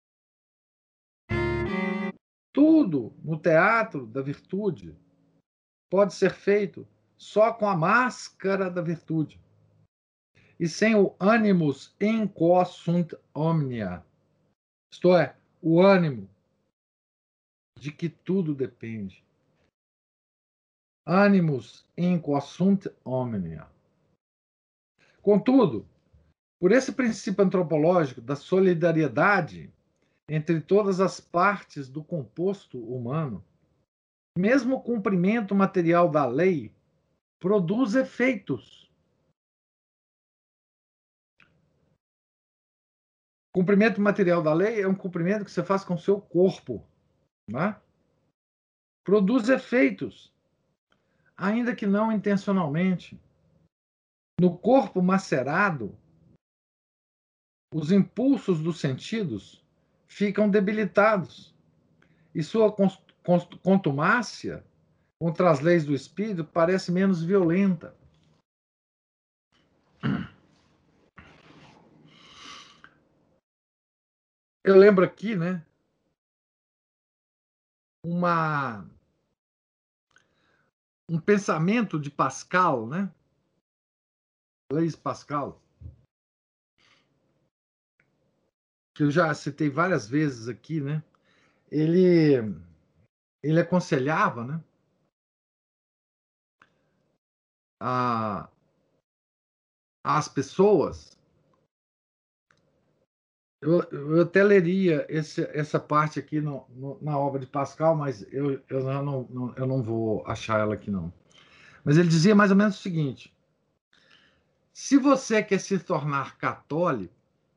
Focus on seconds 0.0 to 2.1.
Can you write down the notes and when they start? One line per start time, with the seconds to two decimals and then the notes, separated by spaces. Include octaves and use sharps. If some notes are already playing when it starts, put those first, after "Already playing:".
1.30 C#2 A2 D#4 F4
1.68 F#3 G#3 G4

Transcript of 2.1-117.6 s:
Tudo no teatro da virtude pode ser feito só com a máscara da virtude e sem o animus quo sunt omnia. Isto é, o ânimo de que tudo depende. Animus inquasunt omnia. Contudo, por esse princípio antropológico da solidariedade entre todas as partes do composto humano, mesmo o cumprimento material da lei produz efeitos Cumprimento material da lei é um cumprimento que você faz com o seu corpo. Né? Produz efeitos, ainda que não intencionalmente. No corpo macerado, os impulsos dos sentidos ficam debilitados e sua contumácia contra as leis do espírito parece menos violenta. Eu lembro aqui, né? Uma um pensamento de Pascal, né? Blaise Pascal, que eu já citei várias vezes aqui, né? Ele ele aconselhava, né? A, as pessoas eu, eu até leria esse, essa parte aqui no, no, na obra de Pascal, mas eu, eu, não, não, eu não vou achar ela aqui, não. Mas ele dizia mais ou menos o seguinte: Se você quer se tornar católico,